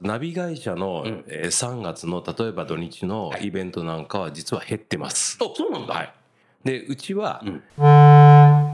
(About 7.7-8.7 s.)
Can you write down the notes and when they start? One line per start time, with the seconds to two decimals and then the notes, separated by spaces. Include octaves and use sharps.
7.80 D3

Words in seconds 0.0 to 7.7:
ナビ会社のえー3月の例えば土日のイベントなんかは実は減ってます。あ、そうなんだ。はい。で、うちはん。